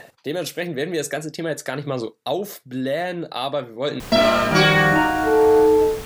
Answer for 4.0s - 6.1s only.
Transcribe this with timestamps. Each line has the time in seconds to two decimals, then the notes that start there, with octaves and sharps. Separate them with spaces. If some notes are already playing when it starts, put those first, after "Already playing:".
4.12 G2 A#2 A#3 E5
4.51 D#3 F3 G3 A#3 F#4
4.92 D#4 A#5
5.25 A4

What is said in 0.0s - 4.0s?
dementsprechend werden wir das ganze Thema jetzt gar nicht mal so aufblähen, aber wir wollten